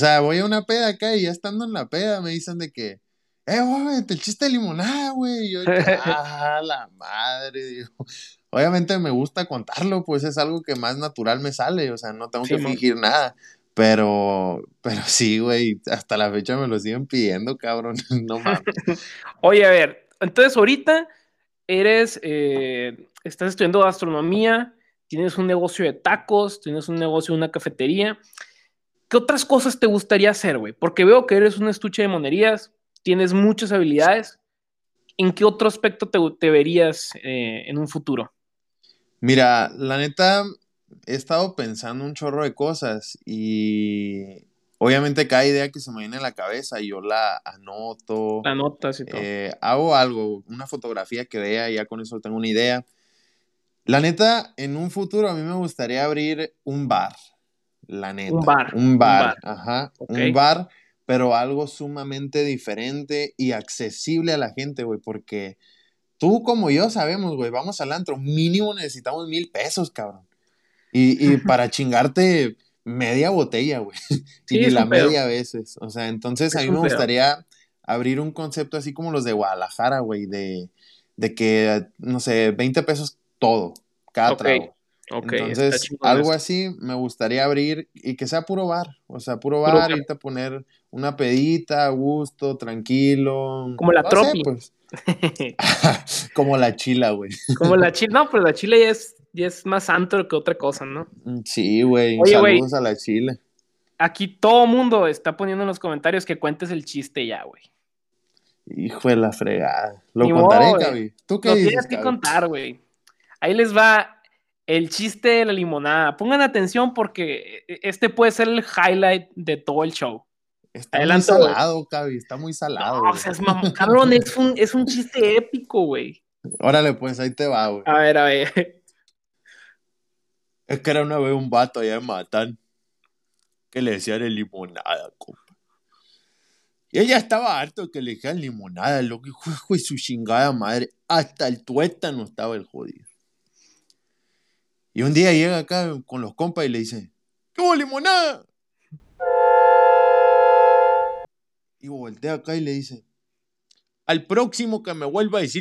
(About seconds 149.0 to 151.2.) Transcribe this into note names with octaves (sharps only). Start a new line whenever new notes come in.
A4 B4 C5 F5 G#5 A5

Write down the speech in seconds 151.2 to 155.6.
Y voltea acá y le dice, al próximo que me vuelva a decir